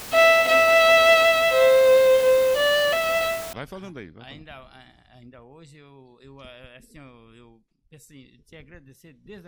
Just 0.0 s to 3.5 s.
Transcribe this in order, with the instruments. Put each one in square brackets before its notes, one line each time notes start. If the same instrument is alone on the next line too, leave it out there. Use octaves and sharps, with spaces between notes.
[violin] E5
E5
C5
C5
D5
E5